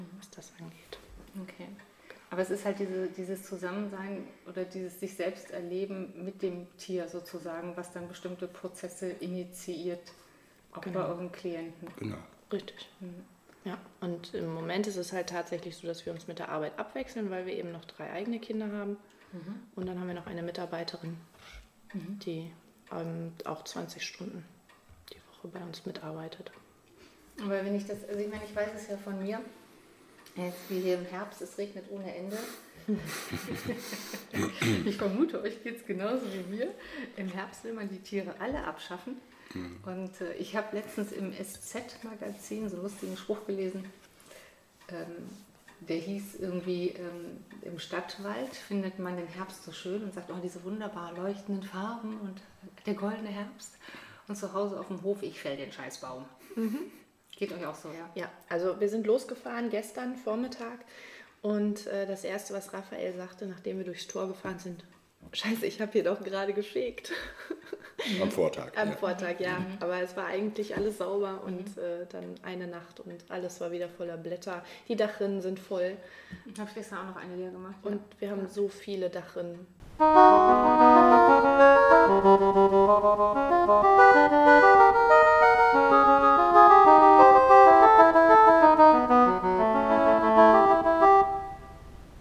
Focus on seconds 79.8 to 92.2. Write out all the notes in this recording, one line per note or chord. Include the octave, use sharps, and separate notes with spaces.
D#4
F#4
G#3
B3
D#4
B3
F4
A#4
C#4
C#4
C#5
A#4
E4
G3
G3
G3
G3
G3
G#3
G#3
G#3
C#4
F4
G#3
G4
B4
D4
D4
B4
G4
A#4
A#4
D#5
A#4
F#5
A#4
C#4
G#4
C#4
G#4
F4
G#4
G4
D#4
G4
C5
C5
G4
E4
A4
E4
E4
A4
E4
D#4
D#4
B3
B3
F#3
F#3
A3
C#4
E4
A3
A3
E4
G4
E4
E4
G4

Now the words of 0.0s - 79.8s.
was das angeht. Okay. Aber es ist halt diese, dieses Zusammensein oder dieses sich selbst erleben mit dem Tier sozusagen, was dann bestimmte Prozesse initiiert, auch genau. bei euren Klienten. Genau. Richtig. Mhm. Ja, und im Moment ist es halt tatsächlich so, dass wir uns mit der Arbeit abwechseln, weil wir eben noch drei eigene Kinder haben. Mhm. Und dann haben wir noch eine Mitarbeiterin, mhm. die ähm, auch 20 Stunden die Woche bei uns mitarbeitet. Aber wenn ich das, also ich meine, ich weiß es ja von mir, Jetzt wie hier im Herbst, es regnet ohne Ende. ich vermute, euch geht es genauso wie mir. Im Herbst will man die Tiere alle abschaffen. Mhm. Und äh, ich habe letztens im SZ-Magazin so einen lustigen Spruch gelesen. Ähm, der hieß irgendwie, ähm, im Stadtwald findet man den Herbst so schön und sagt, oh, diese wunderbar leuchtenden Farben und der goldene Herbst. Und zu Hause auf dem Hof, ich fäll den Scheißbaum. Mhm. Geht euch auch so, ja? Ja, also wir sind losgefahren gestern Vormittag und äh, das Erste, was Raphael sagte, nachdem wir durchs Tor gefahren sind, Scheiße, ich habe hier doch gerade gefegt. Am Vortag. Am ja. Vortag, ja. Mhm. Aber es war eigentlich alles sauber und mhm. äh, dann eine Nacht und alles war wieder voller Blätter. Die Dachrinnen sind voll. Ich habe gestern auch noch eine leer gemacht. Und wir haben so viele Dachrinnen.